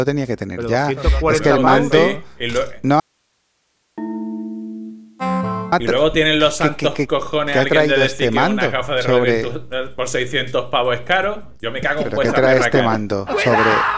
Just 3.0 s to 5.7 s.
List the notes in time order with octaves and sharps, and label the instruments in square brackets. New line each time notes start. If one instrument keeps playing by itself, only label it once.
[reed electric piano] A3 E4 [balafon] D#4
[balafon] F#3 [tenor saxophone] C4
[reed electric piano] A2 C6 E6 [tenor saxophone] A3